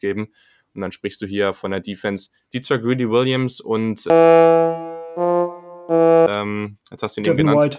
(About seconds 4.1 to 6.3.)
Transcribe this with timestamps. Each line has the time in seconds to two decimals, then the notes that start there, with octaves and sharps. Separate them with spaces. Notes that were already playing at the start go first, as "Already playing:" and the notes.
Already playing: E3
5.17 F3
5.90 E3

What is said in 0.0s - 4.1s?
geben. Und dann sprichst du hier von der Defense, die zwar Greedy Williams und